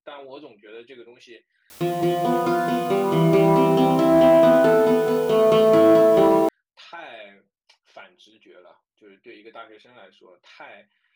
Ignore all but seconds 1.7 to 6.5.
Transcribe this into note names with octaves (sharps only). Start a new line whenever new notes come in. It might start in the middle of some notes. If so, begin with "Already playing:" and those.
F3
F3
B3
F4
B3
G3
E3
G3
C4
C4
E4
C4
B3
A4
B3
B3
A3
A3
E4
E4
G3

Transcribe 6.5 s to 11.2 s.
太反直觉了，就是对一个大学生来说，太